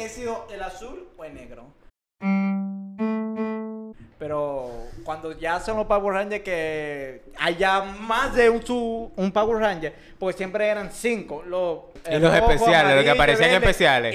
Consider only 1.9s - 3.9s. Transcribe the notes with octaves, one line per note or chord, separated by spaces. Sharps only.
G3
A3
A3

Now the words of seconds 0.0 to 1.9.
he sido el azul o el negro.